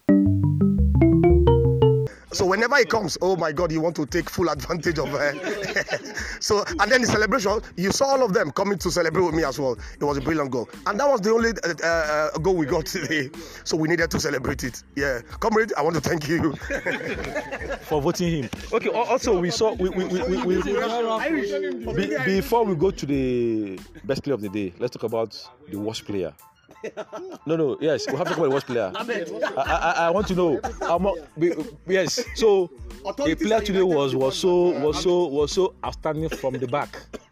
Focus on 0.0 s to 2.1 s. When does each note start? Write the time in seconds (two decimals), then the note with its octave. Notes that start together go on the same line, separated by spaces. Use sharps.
0.09 G3 D4
0.26 G2
0.44 D3
0.61 G3
0.78 D2
0.95 C3
1.02 E4
1.13 E3
1.24 F4
1.30 D2
1.47 C3 A#4
1.65 C3
1.82 C3 A4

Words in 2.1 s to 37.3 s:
So whenever it comes, oh my God, you want to take full advantage of it. so and then the celebration, you saw all of them coming to celebrate with me as well. It was a brilliant goal, and that was the only uh, uh, goal we got today. So we needed to celebrate it. Yeah, comrade, I want to thank you. for voting him. Okay. al- Also, we saw we we we, we, we be, before we go to the best player of the day. Let's talk about the worst player. No, no. Yes, we have to talk about the worst player. I, I, I want to know. How much, be, yes. So the player today was was so was so was so outstanding from the back.